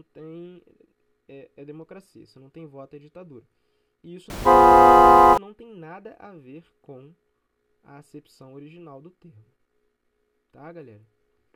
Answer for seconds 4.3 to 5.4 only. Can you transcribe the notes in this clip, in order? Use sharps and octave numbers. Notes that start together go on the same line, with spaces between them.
B3 F4 G#4 C5 B5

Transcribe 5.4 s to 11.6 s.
não tem nada a ver com a acepção original do termo. Tá, galera?